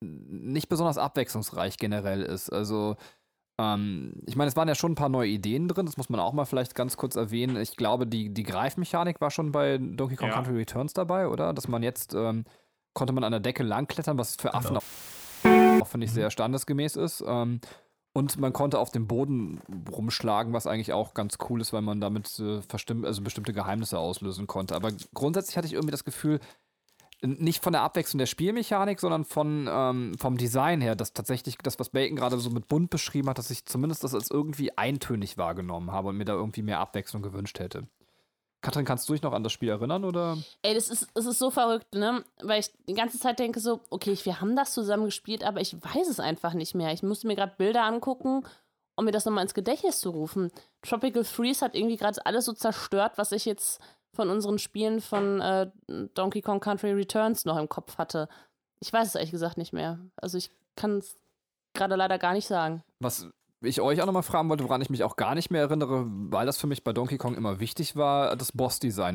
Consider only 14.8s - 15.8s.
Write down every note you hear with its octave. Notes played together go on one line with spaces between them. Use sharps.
A3 F#4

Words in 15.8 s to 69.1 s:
auch, finde ich, sehr mhm. standesgemäß ist. Ähm, und man konnte auf dem Boden rumschlagen, was eigentlich auch ganz cool ist, weil man damit äh, also bestimmte Geheimnisse auslösen konnte. Aber grundsätzlich hatte ich irgendwie das Gefühl, nicht von der Abwechslung der Spielmechanik, sondern von, ähm, vom Design her, dass tatsächlich das, was Bacon gerade so mit bunt beschrieben hat, dass ich zumindest das als irgendwie eintönig wahrgenommen habe und mir da irgendwie mehr Abwechslung gewünscht hätte. Katrin, kannst du dich noch an das Spiel erinnern oder? Ey, das ist, das ist so verrückt, ne? Weil ich die ganze Zeit denke so, okay, wir haben das zusammen gespielt, aber ich weiß es einfach nicht mehr. Ich musste mir gerade Bilder angucken, um mir das nochmal ins Gedächtnis zu rufen. Tropical Freeze hat irgendwie gerade alles so zerstört, was ich jetzt von unseren Spielen von äh, Donkey Kong Country Returns noch im Kopf hatte. Ich weiß es ehrlich gesagt nicht mehr. Also ich kann es gerade leider gar nicht sagen. Was ich euch auch nochmal fragen wollte, woran ich mich auch gar nicht mehr erinnere, weil das für mich bei Donkey Kong immer wichtig war, das Boss-Design.